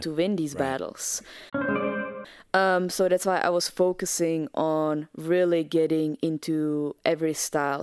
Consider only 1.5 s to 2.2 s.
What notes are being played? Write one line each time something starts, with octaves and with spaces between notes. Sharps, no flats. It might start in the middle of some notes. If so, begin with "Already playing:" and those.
C#4
C5
G#3
D5
C5